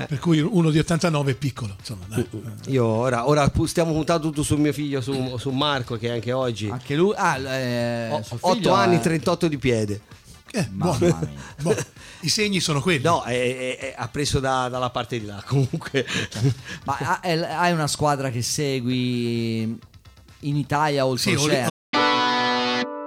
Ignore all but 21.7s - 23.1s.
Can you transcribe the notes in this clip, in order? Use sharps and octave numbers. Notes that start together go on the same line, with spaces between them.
B3 D4 F#4 A4 B4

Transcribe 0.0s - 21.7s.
Per cui uno di 89 è piccolo, insomma, dai. io ora, ora stiamo puntando tutto su mio figlio, su, su Marco, che anche oggi Anche lui, ah, eh, ho suo 8 figlio anni, è- 38 di piede. Eh, Mamma buono. mia. Buono. I segni sono quelli. No, è- è- è- ha preso da- dalla parte di là. Comunque, Ma hai una squadra che segui in Italia Sì, oltreoceano?